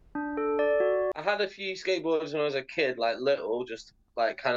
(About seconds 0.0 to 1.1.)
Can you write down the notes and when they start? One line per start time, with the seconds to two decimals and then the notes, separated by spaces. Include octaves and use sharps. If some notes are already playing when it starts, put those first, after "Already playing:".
0.15 D4
0.37 A4
0.59 D5
0.80 F#4